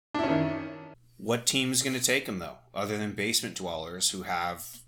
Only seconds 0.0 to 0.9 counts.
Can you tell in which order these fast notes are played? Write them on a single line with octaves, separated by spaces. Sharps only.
D4 E4 C#4 D#3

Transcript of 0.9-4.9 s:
what team is going to take him though, other than basement dwellers who have